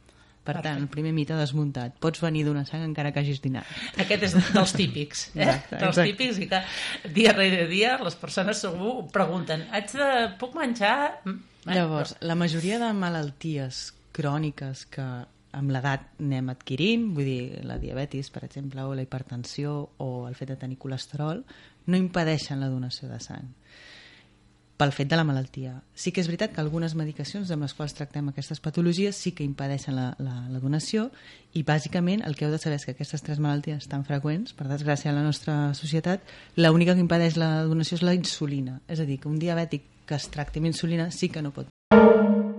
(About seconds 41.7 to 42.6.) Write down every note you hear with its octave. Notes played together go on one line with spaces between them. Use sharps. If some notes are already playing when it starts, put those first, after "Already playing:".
G#3 A3 A4 A#4 D5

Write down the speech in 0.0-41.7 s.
Per tant, el primer mite desmuntat. Pots venir d'una sang encara que hagis dinat. Aquest és dels típics, eh? Exacte, dels exacte. típics i que dia rere dia les persones segur pregunten haig de... puc menjar? Mm, eh, Llavors, la majoria de malalties cròniques que amb l'edat anem adquirint, vull dir, la diabetis, per exemple, o la hipertensió o el fet de tenir colesterol, no impedeixen la donació de sang pel fet de la malaltia. Sí que és veritat que algunes medicacions amb les quals tractem aquestes patologies sí que impedeixen la, la, la donació i bàsicament el que heu de saber és que aquestes tres malalties tan freqüents, per desgràcia a la nostra societat, l'única que impedeix la donació és la insulina. És a dir, que un diabètic que es tracti amb insulina sí que no pot